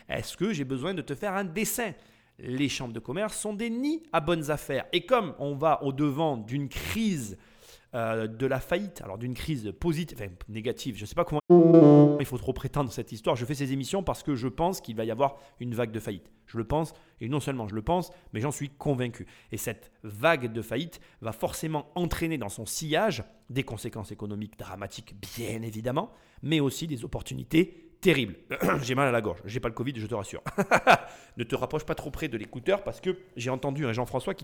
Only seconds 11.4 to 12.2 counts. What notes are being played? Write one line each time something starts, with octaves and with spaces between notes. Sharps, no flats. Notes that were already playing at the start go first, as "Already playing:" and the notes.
F3
E3
E3
D3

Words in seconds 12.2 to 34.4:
il faut trop prétendre cette histoire, je fais ces émissions parce que je pense qu'il va y avoir une vague de faillite. Je le pense, et non seulement je le pense, mais j'en suis convaincu. Et cette vague de faillite va forcément entraîner dans son sillage des conséquences économiques dramatiques, bien évidemment, mais aussi des opportunités terribles. j'ai mal à la gorge, j'ai pas le Covid, je te rassure. ne te rapproche pas trop près de l'écouteur parce que j'ai entendu un Jean-François qui